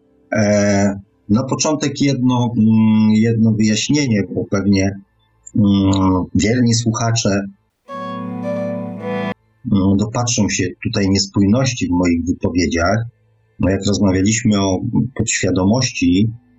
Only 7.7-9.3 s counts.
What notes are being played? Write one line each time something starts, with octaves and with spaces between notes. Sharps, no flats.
A2 F#3 B3 C#5
D5
A2 E3 G3 B3